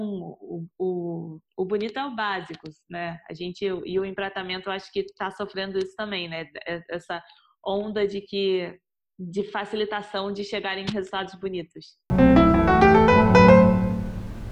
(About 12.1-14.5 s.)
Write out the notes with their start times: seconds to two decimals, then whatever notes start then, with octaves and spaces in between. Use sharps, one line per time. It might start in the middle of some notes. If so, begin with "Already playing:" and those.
Already playing: C2 B2 F#3 A3
12.18 C4
12.36 E4
12.54 F#2 E3 A3 E4
12.67 F#4
12.81 G4
12.94 A4
13.08 A1 G2 F#3 A3 C4 B4
13.35 B4
13.48 C5